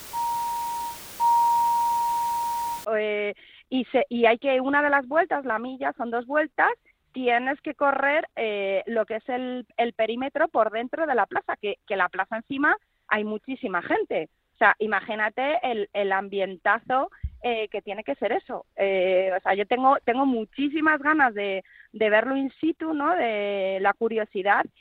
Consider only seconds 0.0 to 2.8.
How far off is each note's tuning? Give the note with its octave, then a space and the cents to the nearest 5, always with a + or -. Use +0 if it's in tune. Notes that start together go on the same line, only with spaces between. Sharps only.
A#5 +15
A#5 +15